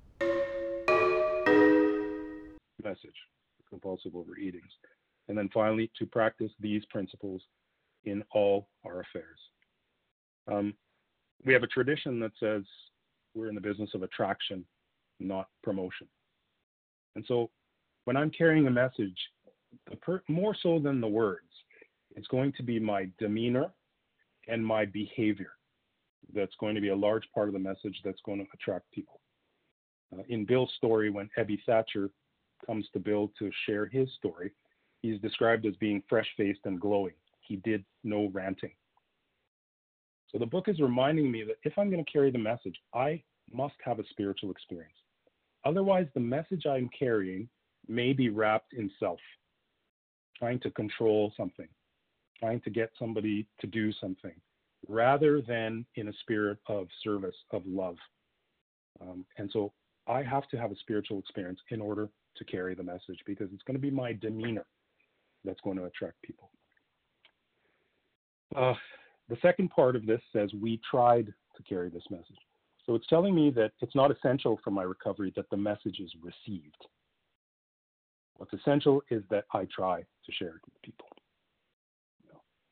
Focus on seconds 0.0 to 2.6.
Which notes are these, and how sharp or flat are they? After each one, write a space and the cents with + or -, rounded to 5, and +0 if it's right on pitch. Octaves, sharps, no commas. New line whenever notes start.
F4 -35 C#5 +0
F#4 -25 A4 +0 D#5 +0
D#4 -5 G#4 +0 B4 +5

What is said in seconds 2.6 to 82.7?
message, compulsive overeatings. And then finally, to practice these principles in all our affairs. Um, we have a tradition that says we're in the business of attraction not promotion. And so when I'm carrying a message, per, more so than the words, it's going to be my demeanor and my behavior that's going to be a large part of the message that's going to attract people. Uh, in Bill's story, when Ebby Thacher comes to Bill to share his story, he's described as being fresh faced and glowing. He did no ranting. So the book is reminding me that if I'm going to carry the message, I must have a spiritual experience. Otherwise, the message I'm carrying may be wrapped in self, trying to control something, trying to get somebody to do something, rather than in a spirit of service, of love. Um, and so I have to have a spiritual experience in order to carry the message because it's going to be my demeanor that's going to attract people. Uh, the second part of this says we tried to carry this message. So it's telling me that it's not essential for my recovery that the message is received. What's essential is that I try to share it with people.